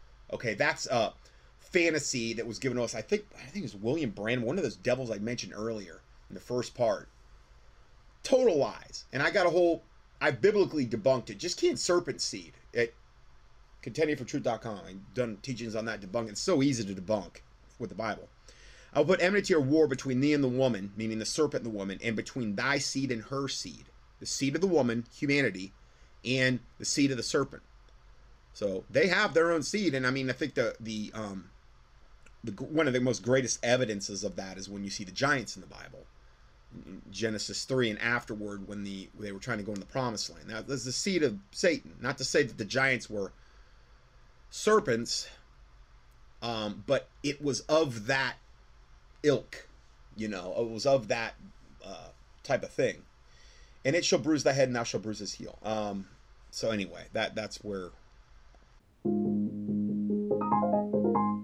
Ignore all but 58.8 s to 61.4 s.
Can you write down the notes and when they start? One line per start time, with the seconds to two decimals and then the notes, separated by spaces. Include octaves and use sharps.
59.05 G#2 F4
59.25 G#2
59.47 G#2
59.68 G#2
59.89 G#2
60.10 G#3
60.31 G#2 G#4 C5
60.41 A#5 D#6
60.51 G#2 G#5 C6
60.62 C5 F5
60.72 G#3 D#5 G#5
60.93 G#2 G#4 C5
61.04 F4 A#4
61.14 G#2 G#5 C6